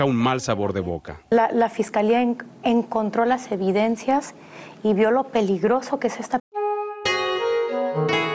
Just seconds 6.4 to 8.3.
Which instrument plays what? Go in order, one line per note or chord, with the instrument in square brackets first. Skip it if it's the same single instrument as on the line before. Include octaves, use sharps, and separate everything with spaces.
[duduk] G#4 [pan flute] G#5
[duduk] F#4 [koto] G#4 D#5 G#5 [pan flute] C5
[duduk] A#4
[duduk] B3 [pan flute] C#5
[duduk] D#3 [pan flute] A4
[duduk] E4 [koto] F#4 G#4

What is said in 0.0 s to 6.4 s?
un mal sabor de boca. La, fiscalía encontró las evidencias y vio lo peligroso que es esta